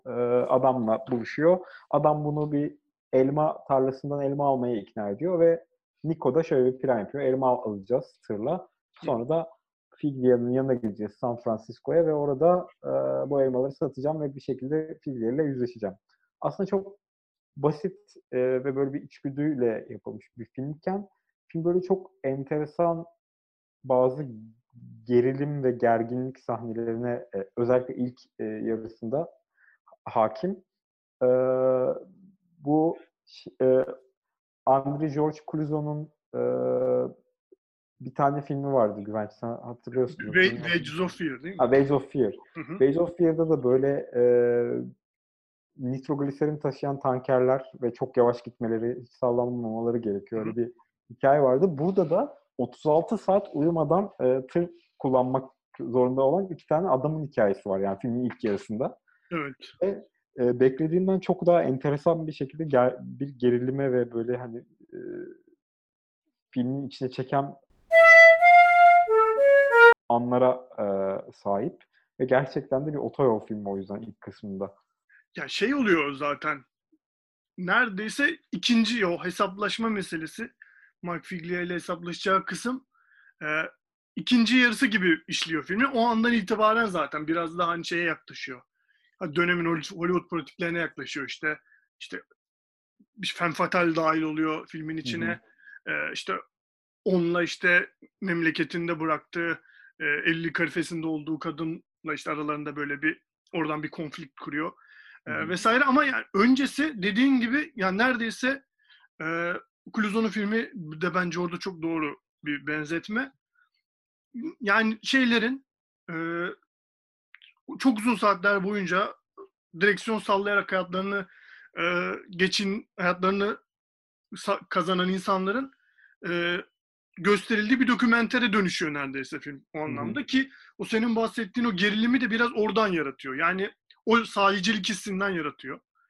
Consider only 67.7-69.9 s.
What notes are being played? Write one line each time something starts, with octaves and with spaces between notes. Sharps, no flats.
E5
F5
A4
C#5
A#4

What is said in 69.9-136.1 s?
anlara e, sahip ve gerçekten de bir otoyol filmi o yüzden ilk kısmında. Ya şey oluyor zaten neredeyse ikinci o hesaplaşma meselesi Mark Figlia ile hesaplaşacağı kısım e, ikinci yarısı gibi işliyor filmi. O andan itibaren zaten biraz daha hani şeye yaklaşıyor. Dönemin Hollywood politiklerine yaklaşıyor işte. İşte bir femme fatale dahil oluyor filmin içine. Hı hı. E, işte onunla işte memleketinde bıraktığı e, evlilik karifesinde olduğu kadınla işte aralarında böyle bir oradan bir konflikt kuruyor. e, vesaire ama yani öncesi dediğin gibi yani neredeyse e, Clouseau'nun filmi de bence orada çok doğru bir benzetme. Yani şeylerin e, çok uzun saatler boyunca direksiyon sallayarak hayatlarını e, geçin hayatlarını kazanan insanların e, gösterildiği bir dokümentere dönüşüyor neredeyse film o anlamda ki o senin bahsettiğin o gerilimi de biraz oradan yaratıyor. Yani o sahicilik hissinden yaratıyor.